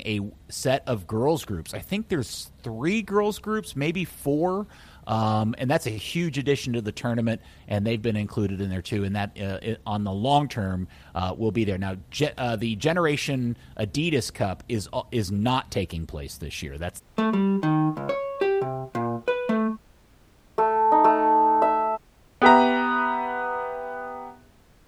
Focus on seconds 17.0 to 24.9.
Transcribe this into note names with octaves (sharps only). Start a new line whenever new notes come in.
A3
G3
D#3
C#2
C#5
G4
C3
A#2
B4
A3
A3
D#4
A3
E5
B3 G4 B4 E5 A#5